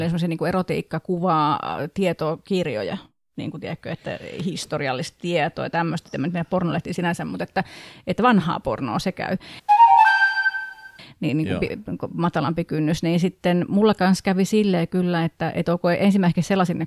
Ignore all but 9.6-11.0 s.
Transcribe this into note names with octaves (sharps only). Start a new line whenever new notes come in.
G#5
A#5
G5
A5
G6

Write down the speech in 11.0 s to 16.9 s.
niin, niin kuin pi, matalampi kynnys, niin sitten mulla kanssa kävi silleen kyllä, että, että onko ensimmäisenkin sellaisin ne